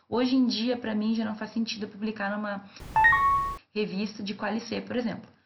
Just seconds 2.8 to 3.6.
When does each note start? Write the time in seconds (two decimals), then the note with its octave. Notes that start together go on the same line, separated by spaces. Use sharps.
2.96 A5
3.04 A#6
3.12 C#6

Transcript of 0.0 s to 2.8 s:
Hoje em dia, para mim, já não faz sentido publicar numa